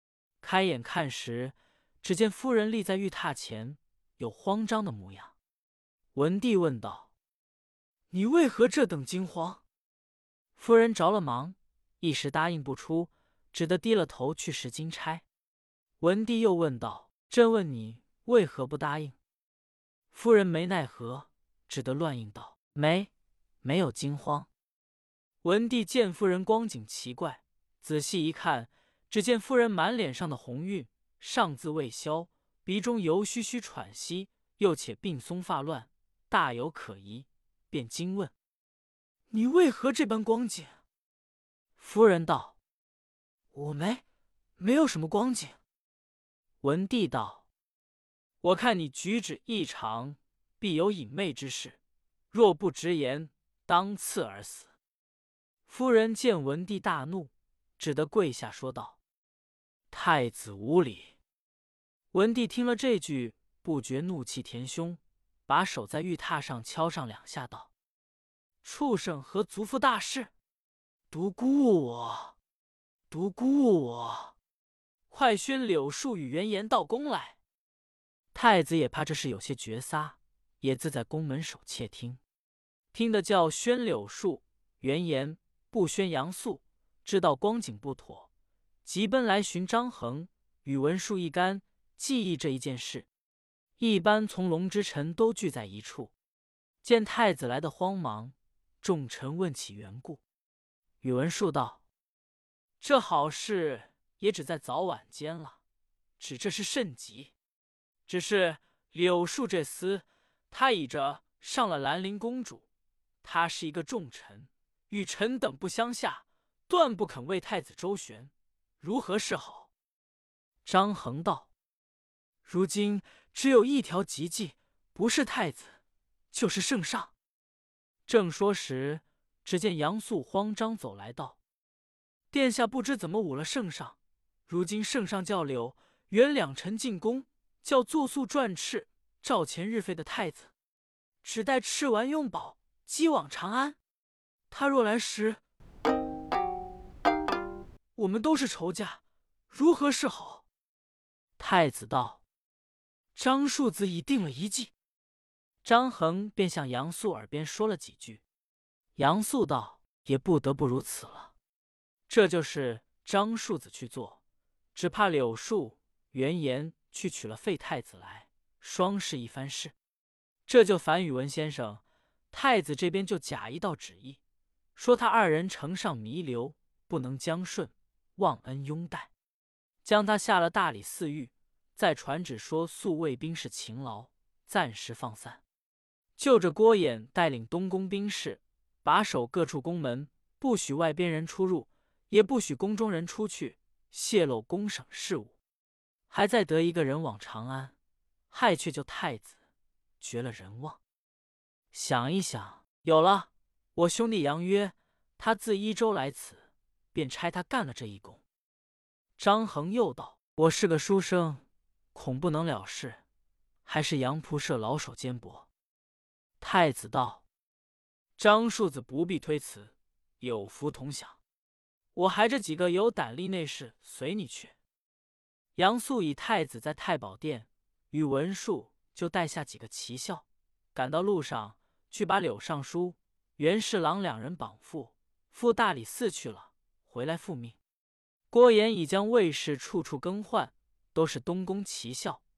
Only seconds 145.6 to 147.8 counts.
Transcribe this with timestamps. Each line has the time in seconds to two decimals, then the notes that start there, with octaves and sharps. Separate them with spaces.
145.85 D#3 C4 D#5
146.32 F#3 F#4 G4
147.05 D#4 G4 F5
147.28 G3 F4